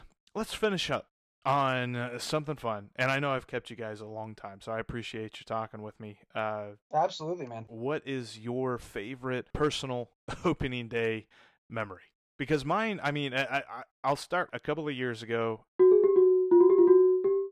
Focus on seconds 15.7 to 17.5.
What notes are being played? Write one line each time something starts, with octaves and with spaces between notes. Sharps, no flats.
F#4
G#4
G4
F#4
F4
F#4
G4
F4
F#4
G4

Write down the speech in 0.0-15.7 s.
let's finish up on uh, something fun. And I know I've kept you guys a long time, so I appreciate you talking with me. Uh, Absolutely, man. What is your favorite personal opening day memory? Because mine, I mean, I, I, I'll start a couple of years ago.